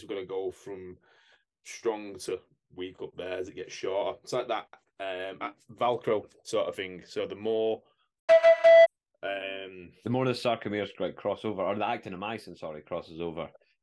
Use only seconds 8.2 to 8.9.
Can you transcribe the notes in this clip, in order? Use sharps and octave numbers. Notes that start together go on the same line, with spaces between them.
E5
E5
E5